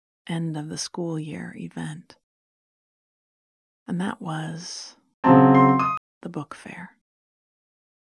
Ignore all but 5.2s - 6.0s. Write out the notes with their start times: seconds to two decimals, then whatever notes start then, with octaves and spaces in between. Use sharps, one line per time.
5.24 C#3 F#3 C4 A5
5.55 C6
5.79 D#6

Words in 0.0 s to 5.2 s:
end of the school year event. And that was